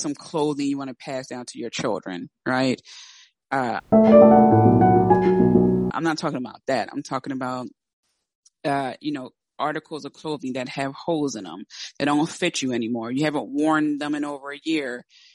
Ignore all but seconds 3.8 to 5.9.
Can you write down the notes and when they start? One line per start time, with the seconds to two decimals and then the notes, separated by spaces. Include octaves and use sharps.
3.92 A3 E5
4.07 A3 D5
4.22 A3
4.31 F#5
4.36 A3
4.51 A2 F#5
4.65 B1
4.80 F#3 F#5
4.95 F#3
5.10 F#3 G#5
5.25 F#3
5.39 B1
5.55 B1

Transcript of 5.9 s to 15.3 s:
I'm not talking about that. I'm talking about, uh, you know, articles of clothing that have holes in them that don't fit you anymore. You haven't worn them in over a year.